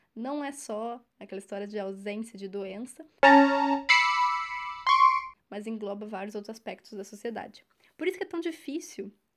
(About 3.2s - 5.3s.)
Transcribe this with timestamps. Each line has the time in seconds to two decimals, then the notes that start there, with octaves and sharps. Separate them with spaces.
3.23 C#4 A5 A#5
3.89 B5 D6 E6 C7 C#7
4.87 C6 C#6 D7